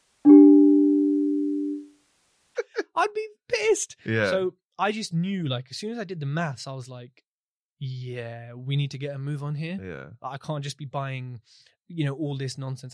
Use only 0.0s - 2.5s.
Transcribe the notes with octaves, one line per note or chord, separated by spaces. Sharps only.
D4 G4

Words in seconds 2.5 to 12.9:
i'd be pissed Yeah. so i just knew like as soon as i did the maths i was like yeah we need to get a move on here yeah. I can't just be buying, you know, all this nonsense.